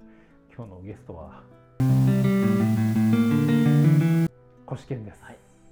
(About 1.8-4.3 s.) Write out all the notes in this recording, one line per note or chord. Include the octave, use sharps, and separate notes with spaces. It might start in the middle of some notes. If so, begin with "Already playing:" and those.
Already playing: C3
C2
G3
G3
A2
A2
A2
A2
A#3
D3
A#3
D3
E3
E3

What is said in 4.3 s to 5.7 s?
コシケンです。はい、